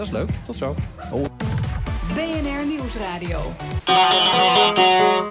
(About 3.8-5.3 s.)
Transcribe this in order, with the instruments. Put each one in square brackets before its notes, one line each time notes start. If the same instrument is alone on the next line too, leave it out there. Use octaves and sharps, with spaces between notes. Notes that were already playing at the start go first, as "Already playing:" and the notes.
[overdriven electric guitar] F3 [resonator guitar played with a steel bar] F#4
[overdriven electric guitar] F#3
F3
[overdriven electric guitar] F#3 [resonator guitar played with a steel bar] G#3
[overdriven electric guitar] F3
F#3
[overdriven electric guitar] F3 [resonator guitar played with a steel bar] B3
[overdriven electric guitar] F#3
F3
[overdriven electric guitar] F#3 [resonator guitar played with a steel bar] G#3
[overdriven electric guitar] F3
[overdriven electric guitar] F#3 [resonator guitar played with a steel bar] F#4
[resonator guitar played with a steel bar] G#3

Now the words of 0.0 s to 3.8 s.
Dat is leuk. Tot zo. Oh. BNR Nieuwsradio.